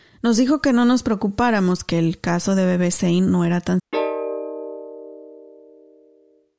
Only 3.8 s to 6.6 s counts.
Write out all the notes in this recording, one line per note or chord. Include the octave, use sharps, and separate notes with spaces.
D#4 G4 A#4 D5 D#5 A5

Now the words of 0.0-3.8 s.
Nos dijo que no nos preocupáramos que el caso de bebé Zane no era tan